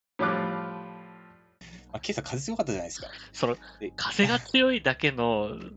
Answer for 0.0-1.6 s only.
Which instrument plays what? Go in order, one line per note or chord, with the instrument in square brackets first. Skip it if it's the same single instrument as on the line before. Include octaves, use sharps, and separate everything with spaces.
[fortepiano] A2 F3 G3 F4 D6 F#6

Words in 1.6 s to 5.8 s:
まあ、今朝風強かったじゃないですか。そので、風が強いだけの、